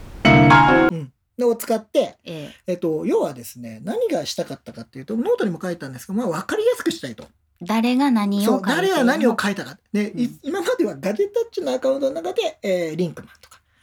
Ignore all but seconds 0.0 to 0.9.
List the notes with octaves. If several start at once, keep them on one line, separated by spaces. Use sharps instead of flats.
C2 D3 A#3 E5 C#7 F#7
G#5 A#5 C6 C#6 F6 G#6
E3 C4 F#4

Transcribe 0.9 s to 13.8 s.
うん。のを使って、ええ。えっと、要はですね、何がしたかったかっていうと、ノートにも書いたんですけど、まあ、わかりやすくしたいと。誰が何を書そ、いうて誰が何を書いたか。うん今まではガジェタッチのアカウントの中で、えーリンクマンとか、